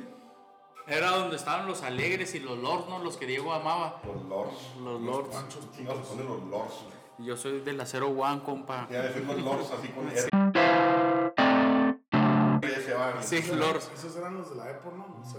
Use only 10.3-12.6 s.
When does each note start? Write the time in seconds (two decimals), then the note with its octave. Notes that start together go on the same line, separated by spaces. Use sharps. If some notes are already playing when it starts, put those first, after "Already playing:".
10.33 G3
10.55 E4 B4 C5 E5 F5
11.38 A3 C4 D5 D#5
12.13 C#3 F#3 A3 D4